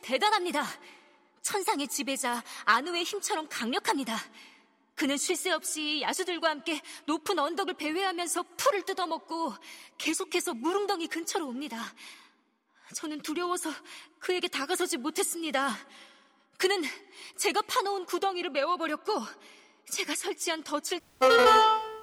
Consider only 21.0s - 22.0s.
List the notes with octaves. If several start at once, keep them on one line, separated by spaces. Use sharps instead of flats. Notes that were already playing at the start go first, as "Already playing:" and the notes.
C4
A#4
B3
A4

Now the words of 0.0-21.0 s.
대단합니다. 천상의 지배자 아누의 힘처럼 강력합니다. 그는 쉴새 없이 야수들과 함께 높은 언덕을 배회하면서 풀을 뜯어먹고 계속해서 무릉덩이 근처로 옵니다. 저는 두려워서 그에게 다가서지 못했습니다. 그는 제가 파놓은 구덩이를 메워버렸고 제가 설치한 덫을